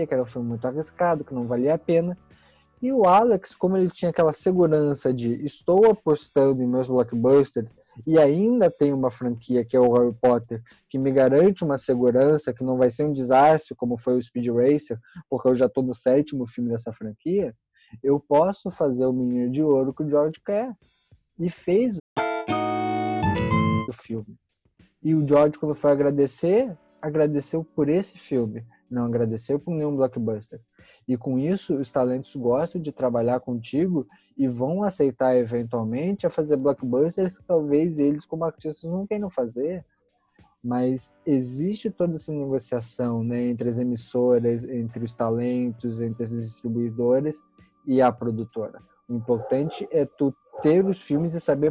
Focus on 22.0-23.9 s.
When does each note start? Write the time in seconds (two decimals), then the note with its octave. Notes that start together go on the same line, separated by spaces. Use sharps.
22.18 E4 A4 F5
22.48 A2 D#4 F#4 D#5
23.22 G#1 F#2 G3 A5
23.35 E1 D#2 A2 F#3 B4
23.51 G1 E3 A3 C6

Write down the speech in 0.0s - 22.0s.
que era um filme muito arriscado, que não valia a pena. E o Alex, como ele tinha aquela segurança de estou apostando em meus blockbusters e ainda tem uma franquia que é o Harry Potter, que me garante uma segurança que não vai ser um desastre como foi o Speed Racer, porque eu já estou no sétimo filme dessa franquia, eu posso fazer o Menino de Ouro que o George quer. E fez